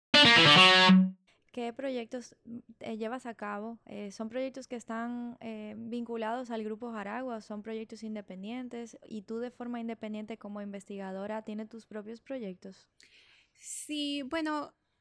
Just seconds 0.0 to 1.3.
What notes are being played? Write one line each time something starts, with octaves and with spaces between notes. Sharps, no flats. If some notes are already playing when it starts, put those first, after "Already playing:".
D4
A#3
E3
D3
F#3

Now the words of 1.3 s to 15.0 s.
¿qué proyectos eh, llevas a cabo? ¿Son proyectos que están vinculados al Grupo Jaragua? ¿Son proyectos independientes? ¿Y tú de forma independiente como investigadora tienes tus propios proyectos? Sí, bueno,